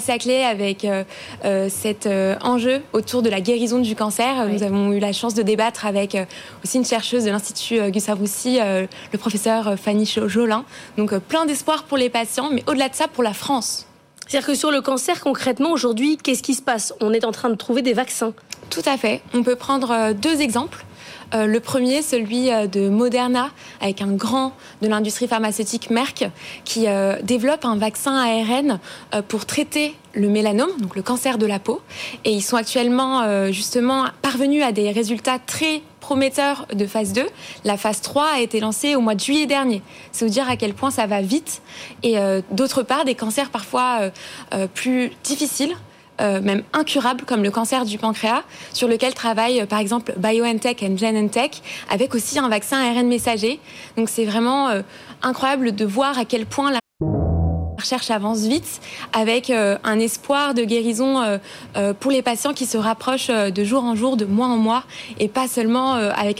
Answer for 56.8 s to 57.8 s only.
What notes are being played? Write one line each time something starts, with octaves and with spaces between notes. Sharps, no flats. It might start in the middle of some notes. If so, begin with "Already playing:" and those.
D#3
G#2
C#3
E2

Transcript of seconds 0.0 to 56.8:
Saclay avec cet enjeu autour de la guérison du cancer. Nous avons eu la chance de débattre avec aussi une chercheuse de l'Institut Gustave Roussy, le professeur Fanny Jolin. Donc plein d'espoir pour les patients, mais au-delà de ça, pour la France. C'est-à-dire que sur le cancer, concrètement, aujourd'hui, qu'est-ce qui se passe? On est en train de trouver des vaccins. Tout à fait. On peut prendre euh, deux exemples. Euh, le premier, celui euh, de Moderna, avec un grand de l'industrie pharmaceutique Merck, qui développe un vaccin ARN pour traiter le mélanome, donc le cancer de la peau. Et ils sont actuellement justement parvenus à des résultats très prometteurs de phase 2. La phase 3 a été lancée au mois de juillet dernier. C'est vous dire à quel point ça va vite. Et d'autre part, des cancers parfois plus difficiles euh, même incurables comme le cancer du pancréas, sur lequel travaille euh, par exemple BioNTech et Genentech, avec aussi un vaccin ARN messager. Donc c'est vraiment euh, incroyable de voir à quel point la